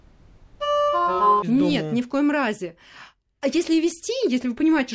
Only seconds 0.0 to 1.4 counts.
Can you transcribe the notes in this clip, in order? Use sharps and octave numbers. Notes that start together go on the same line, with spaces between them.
D5
F4
F#3
G#3